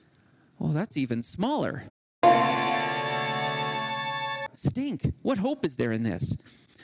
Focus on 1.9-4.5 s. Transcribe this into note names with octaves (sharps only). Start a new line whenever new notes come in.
D2 C3 A#3 F4 C#5 A5